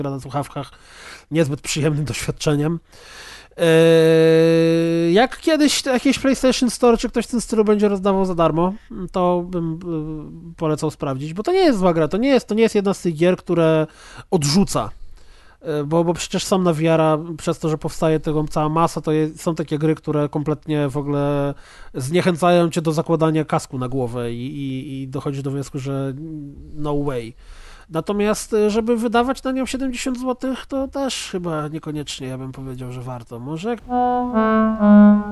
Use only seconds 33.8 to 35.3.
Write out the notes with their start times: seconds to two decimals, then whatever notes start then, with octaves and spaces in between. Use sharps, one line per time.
33.88 B3
34.33 A3
34.78 G#3